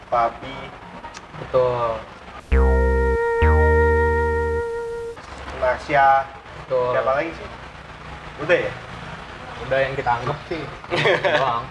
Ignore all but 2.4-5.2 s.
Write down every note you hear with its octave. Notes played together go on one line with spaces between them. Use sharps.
C2 A#4
D#2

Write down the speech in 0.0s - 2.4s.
Fabi Betul.